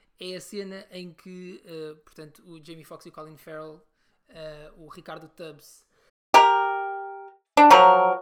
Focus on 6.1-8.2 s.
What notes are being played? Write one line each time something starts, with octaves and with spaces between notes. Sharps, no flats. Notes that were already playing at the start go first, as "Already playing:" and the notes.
G4 A#4
D4
F3 F#3 A#4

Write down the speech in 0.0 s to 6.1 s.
é a cena em que, uh, portanto, o Jamie Foxx e o Colin Farrell, uh, o Ricardo Tubbs